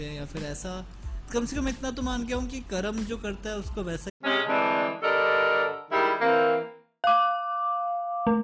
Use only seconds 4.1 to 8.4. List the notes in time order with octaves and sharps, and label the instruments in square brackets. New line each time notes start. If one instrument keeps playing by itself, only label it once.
[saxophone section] C3 G#3 C#4
D3 E3 G3 G#3 C4 D4
G2 D3 A4 A#4 D5 D#5
D#3 G3 G#3 E4
E3 A#3 C4
[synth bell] F5 D6
A3